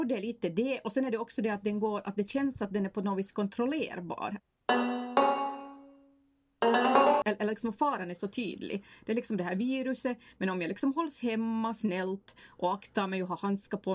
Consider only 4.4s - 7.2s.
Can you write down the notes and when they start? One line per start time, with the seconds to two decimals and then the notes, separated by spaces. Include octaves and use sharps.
4.69 B3
5.17 C#4
6.62 A#3
6.74 B3
6.85 C4
6.95 C#4
7.06 D4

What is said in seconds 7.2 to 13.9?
Eller, eller liksom faran är så tydlig. Det är liksom det här viruset men om jag liksom hålls hemma snällt och aktar mig och har handskar på